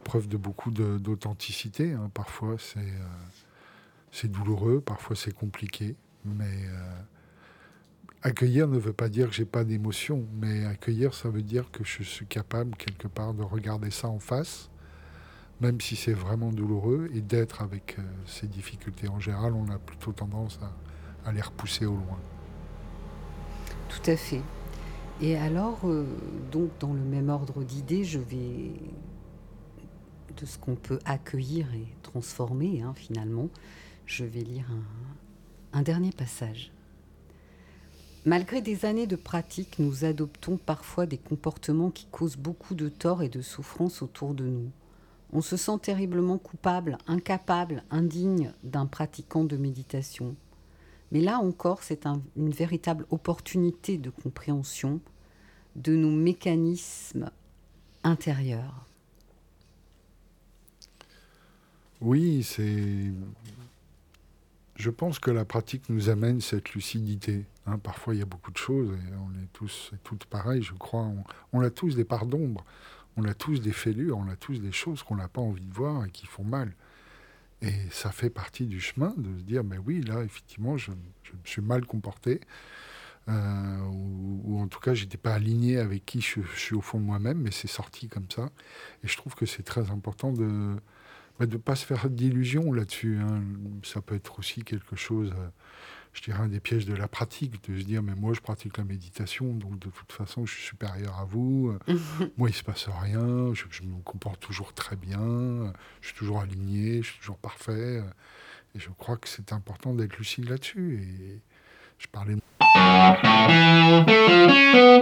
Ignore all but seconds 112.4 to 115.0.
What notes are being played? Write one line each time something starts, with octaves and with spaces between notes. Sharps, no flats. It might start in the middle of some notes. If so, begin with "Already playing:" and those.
A5
F#2
A2
E3
A3
F3
C#4
B3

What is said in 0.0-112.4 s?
preuve de beaucoup d'authenticité. hein. Parfois, c'est euh, c'est douloureux, parfois c'est compliqué, mais accueillir ne veut pas dire que j'ai pas d'émotion, mais accueillir, ça veut dire que je suis capable quelque part de regarder ça en face, même si c'est vraiment douloureux, et d'être avec euh, ces difficultés. En général, on a plutôt tendance à, les repousser au loin. Tout à fait. Et alors, euh, donc dans le même ordre d'idées, je vais de ce qu'on peut accueillir et transformer hein, finalement, je vais lire un dernier passage. Malgré des années de pratique, nous adoptons parfois des comportements qui causent beaucoup de tort et de souffrance autour de nous. On se sent terriblement coupable, incapable, indigne d'un pratiquant de méditation. Mais là encore, c'est un- une véritable opportunité de compréhension de nos mécanismes intérieurs. Oui, c'est. Je pense que la pratique nous amène cette lucidité. hein. Parfois, il y a beaucoup de choses et on est tous et toutes pareils, je crois. On, a tous des parts d'ombre, on a tous des fêlures, on a tous des choses qu'on n'a pas envie de voir et qui font mal. Et ça fait partie du chemin de se dire, mais oui, là, effectivement, je, me suis mal comporté. euh, ou, en tout cas, j'étais pas aligné avec qui je, je suis au fond de moi-même, mais c'est sorti comme ça. Et je trouve que c'est très important de de ne pas se faire d'illusions là-dessus. hein. Ça peut être aussi quelque chose, euh, je dirais, un des pièges de la pratique, de se dire, mais moi je pratique la méditation, donc de toute façon je suis supérieur à vous, euh, moi il se passe rien, je, je me comporte toujours très bien, euh, je suis toujours aligné, je suis toujours parfait. Et je crois que c'est important d'être lucide là-dessus. Et je parlais de